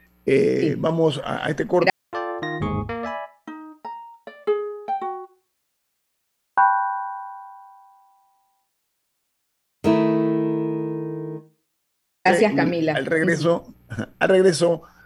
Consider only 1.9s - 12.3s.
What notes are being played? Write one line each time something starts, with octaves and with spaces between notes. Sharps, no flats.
F4 A4 D5 G5
D#3 F4 A#6
G1 D#2 G#2 G#4 C#6
A#3
D5 E5 G#5 B5
D#4
A#5
D5
G#4
G5
F#4
G5 A5 B5 C#6 F#6 G6
D#3 A3 E4